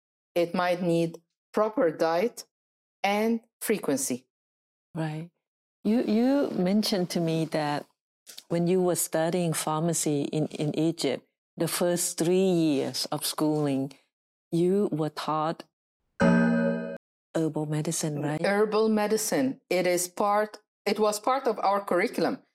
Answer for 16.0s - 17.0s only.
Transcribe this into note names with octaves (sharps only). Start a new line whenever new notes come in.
F3 A#3 A#4 C#5 F#6 G6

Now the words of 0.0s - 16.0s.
It might need proper diet and frequency. Right. You you mentioned to me that when you were studying pharmacy in, in Egypt, the first three years of schooling, you were taught